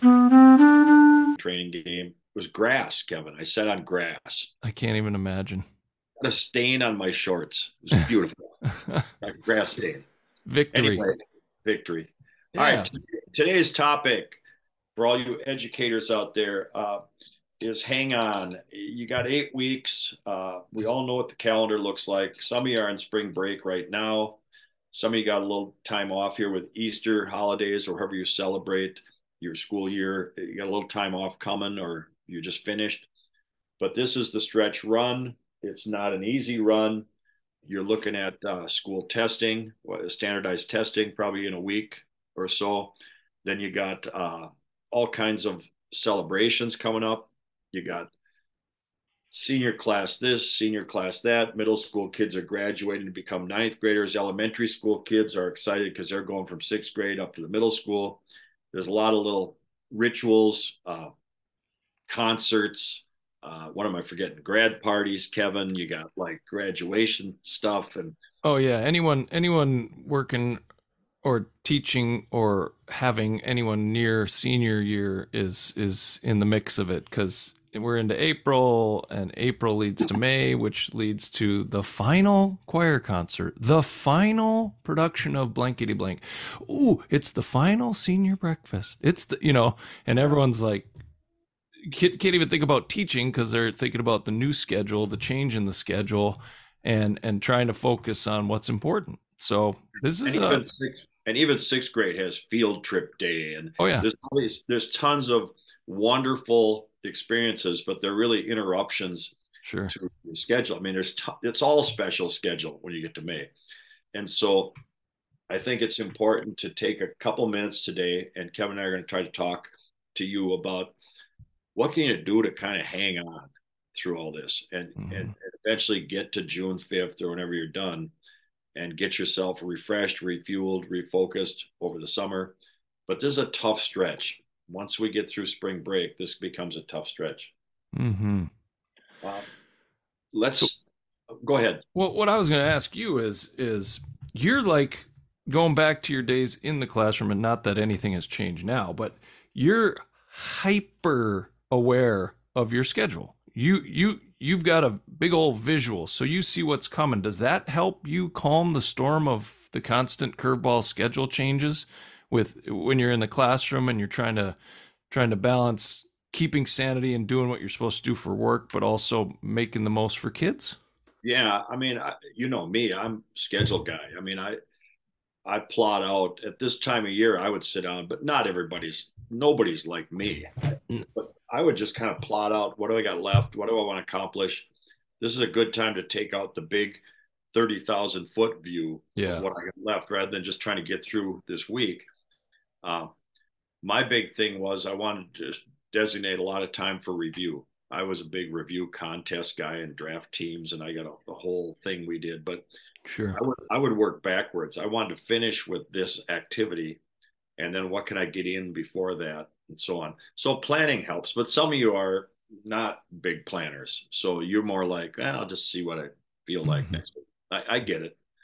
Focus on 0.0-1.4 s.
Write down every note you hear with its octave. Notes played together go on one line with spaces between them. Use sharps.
B3
C4
D4
D4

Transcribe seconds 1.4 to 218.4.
training game. It was grass, Kevin. I sat on grass. I can't even imagine Got a stain on my shorts. It was beautiful. grass stain. Victory. Anyway, victory. Yeah. All right. Today's topic for all you educators out there uh, is hang on. You got eight weeks. Uh, we all know what the calendar looks like. Some of you are on spring break right now. Some of you got a little time off here with Easter holidays or however you celebrate your school year. You got a little time off coming or you just finished. But this is the stretch run. It's not an easy run. You're looking at uh, school testing, standardized testing, probably in a week or so. Then you got uh, all kinds of celebrations coming up. You got senior class this, senior class that. Middle school kids are graduating to become ninth graders. Elementary school kids are excited because they're going from sixth grade up to the middle school. There's a lot of little rituals, uh, concerts, uh, what am I forgetting? Grad parties, Kevin. You got like graduation stuff and. Oh yeah, anyone anyone working or teaching or having anyone near senior year is is in the mix of it because we're into April and April leads to May, which leads to the final choir concert, the final production of Blankety Blank. Ooh, it's the final senior breakfast. It's the you know, and everyone's like can't, can't even think about teaching because they're thinking about the new schedule, the change in the schedule, and and trying to focus on what's important. So this is a sixth, and even sixth grade has field trip day, and oh yeah, there's always, there's tons of wonderful experiences, but they're really interruptions sure. to the schedule. I mean, there's t- it's all special schedule when you get to May, and so I think it's important to take a couple minutes today, and Kevin and I are going to try to talk to you about what can you do to kind of hang on through all this and, mm-hmm. and, and eventually get to June 5th or whenever you're done and get yourself refreshed, refueled, refocused over the summer. But this is a tough stretch. Once we get through spring break, this becomes a tough stretch. Mm-hmm. Uh, let's so, go ahead. Well, what I was going to ask you is, is you're like going back to your days in the classroom, and not that anything has changed now, but you're hyper aware of your schedule. You you you've got a big old visual, so you see what's coming. Does that help you calm the storm of the constant curveball schedule changes with when you're in the classroom and you're trying to trying to balance keeping sanity and doing what you're supposed to do for work, but also making the most for kids? Yeah, I mean, I, you know me, I'm schedule guy. I mean, I I plot out at this time of year. I would sit down, but not everybody's. Nobody's like me. Mm. But I would just kind of plot out what do I got left? What do I want to accomplish? This is a good time to take out the big 30,000 foot view yeah. of what I got left rather than just trying to get through this week. Uh, my big thing was I wanted to designate a lot of time for review. I was a big review contest guy and draft teams, and I got a, a whole thing we did. But Sure. I would I would work backwards. I wanted to finish with this activity, and then what can I get in before that, and so on. So planning helps, but some of you are not big planners, so you're more like, eh, I'll just see what I feel like mm-hmm. next week. I, I get it.